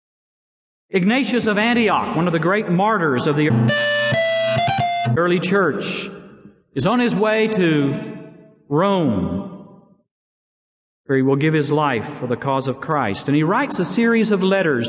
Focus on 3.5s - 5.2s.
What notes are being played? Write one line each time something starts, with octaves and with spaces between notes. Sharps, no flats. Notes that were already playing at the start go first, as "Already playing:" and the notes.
Already playing: B2 A3
D5
E5
F5
G5
F5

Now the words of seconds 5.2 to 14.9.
early church, is on his way to Rome where he will give his life for the cause of Christ. And he writes a series of letters